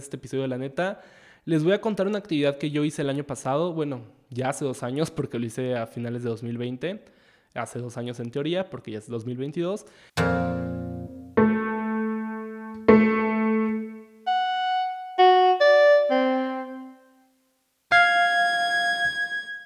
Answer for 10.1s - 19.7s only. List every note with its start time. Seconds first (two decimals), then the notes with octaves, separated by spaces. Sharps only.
10.17 F2 A#2
11.37 A3
12.88 A3
14.27 F#5
15.19 F#4
15.61 D5
16.11 C4
17.92 F5 G#6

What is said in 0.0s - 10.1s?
este episodio de la neta. Les voy a contar una actividad que yo hice el año pasado, bueno, ya hace dos años, porque lo hice a finales de 2020, hace dos años en teoría, porque ya es 2022.